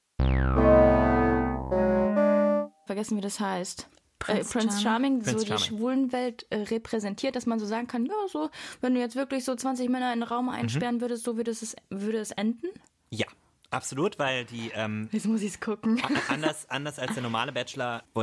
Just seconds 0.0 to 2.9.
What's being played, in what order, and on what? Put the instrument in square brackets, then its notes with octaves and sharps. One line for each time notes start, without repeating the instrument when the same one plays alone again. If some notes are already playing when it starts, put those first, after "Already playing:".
[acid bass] C2
[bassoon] A2 [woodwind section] A3 B3 [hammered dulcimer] D#5 G5
[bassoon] F#3 [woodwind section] G#3
[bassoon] D4